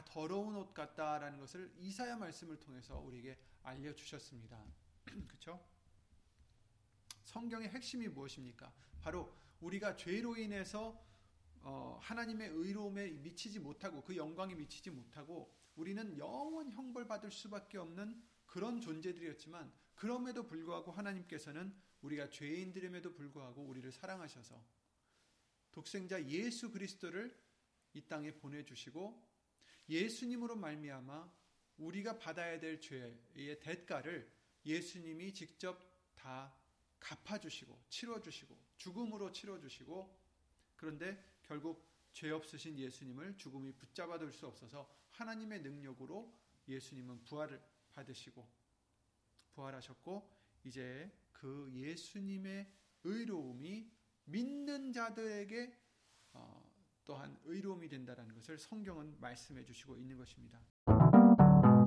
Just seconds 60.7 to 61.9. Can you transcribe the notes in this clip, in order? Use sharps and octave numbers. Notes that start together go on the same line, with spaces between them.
G#1 E2 A2
B1 B2 D3 E3
G3 A#3 B3
D1 A1 D3 F#3
G#2 B2 G#3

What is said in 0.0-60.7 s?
더러운 옷 같다라는 것을 이사야 말씀을 통해서 우리에게 알려 주셨습니다. 그렇죠? 성경의 핵심이 무엇입니까? 바로 우리가 죄로 인해서 어, 하나님의 의로움에 미치지 못하고 그 영광에 미치지 못하고 우리는 영원 형벌 받을 수밖에 없는 그런 존재들이었지만 그럼에도 불구하고 하나님께서는 우리가 죄인들임에도 불구하고 우리를 사랑하셔서 독생자 예수 그리스도를 이 땅에 보내주시고 예수님으로 말미암아 우리가 받아야 될 죄의 대가를 예수님이 직접 다 갚아주시고 치러주시고 죽음으로 치러주시고 그런데 결국 죄 없으신 예수님을 죽음이 붙잡아 둘수 없어서 하나님의 능력으로 예수님은 부활을 받으시고 부활하셨고 이제 그 예수님의 의로움이 믿는 자들에게 어, 또한 의로움이 된다는 것을 성경은 말씀해 주시고 있는 것입니다.